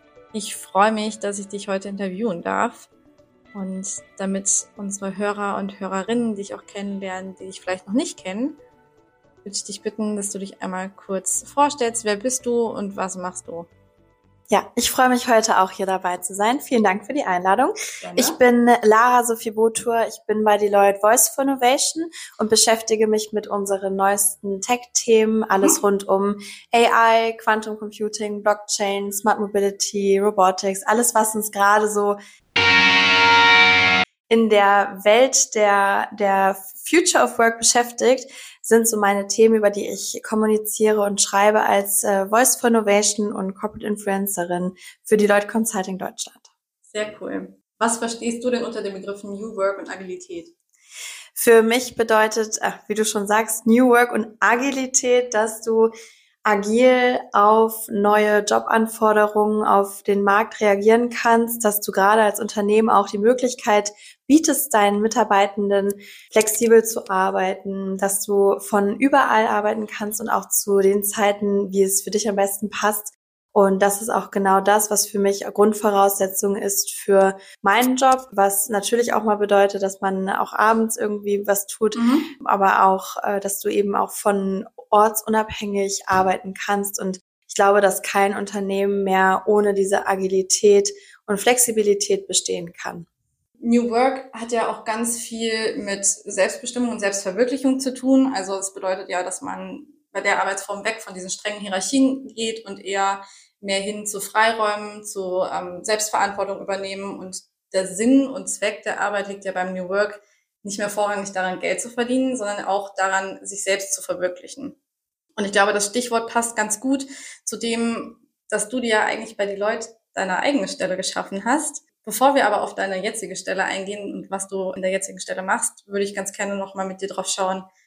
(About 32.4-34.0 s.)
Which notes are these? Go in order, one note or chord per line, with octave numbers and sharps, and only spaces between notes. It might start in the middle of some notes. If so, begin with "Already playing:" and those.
F#4 A#4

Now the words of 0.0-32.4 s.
Ich freue mich, dass ich dich heute interviewen darf. Und damit unsere Hörer und Hörerinnen dich auch kennenlernen, die dich vielleicht noch nicht kennen, würde ich dich bitten, dass du dich einmal kurz vorstellst. Wer bist du und was machst du? Ja, ich freue mich heute auch hier dabei zu sein. Vielen Dank für die Einladung. Gerne. Ich bin Lara Sophie Botur. Ich bin bei Deloitte Voice for Innovation und beschäftige mich mit unseren neuesten Tech-Themen, alles mhm. rund um AI, Quantum Computing, Blockchain, Smart Mobility, Robotics, alles, was uns gerade so